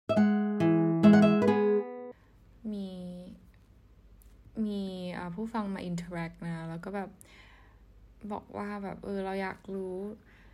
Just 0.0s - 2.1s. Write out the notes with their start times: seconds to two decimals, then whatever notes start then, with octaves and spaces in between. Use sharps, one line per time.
0.09 E5
0.16 G#3 F#5
0.60 E3
1.03 G#3 E5
1.13 F#5
1.22 E5
1.42 B4
1.47 B3 G#4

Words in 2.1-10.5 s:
มีมี ผู้ฟังมา interact นะ แล้วก็แบบ บอกว่าแบบเออเราอยากรู้